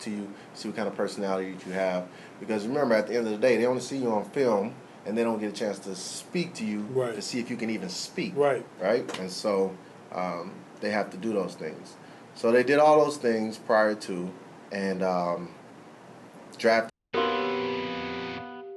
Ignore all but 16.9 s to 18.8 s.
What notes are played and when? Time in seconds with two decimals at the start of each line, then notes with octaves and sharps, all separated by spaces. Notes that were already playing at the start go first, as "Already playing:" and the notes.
17.14 F2 A#2 B3 D#4 F#4 G4 A#4 F5